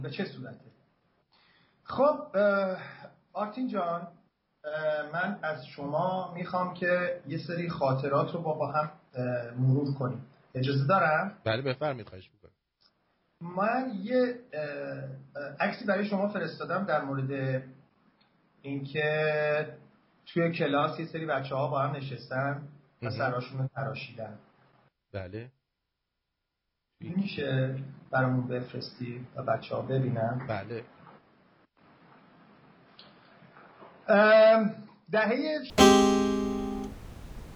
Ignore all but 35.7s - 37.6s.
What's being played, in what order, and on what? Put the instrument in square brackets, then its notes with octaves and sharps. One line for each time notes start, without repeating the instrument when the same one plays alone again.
[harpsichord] G#3 C4 G4